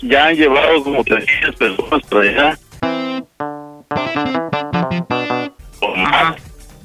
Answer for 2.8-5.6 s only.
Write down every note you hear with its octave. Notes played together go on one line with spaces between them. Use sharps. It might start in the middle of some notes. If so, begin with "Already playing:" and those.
E3 C4
D3
D3
C3 D4
E4
D3 D4
C4
E3
D3 D4
D3 F3
C3
F3
B2 D4
B2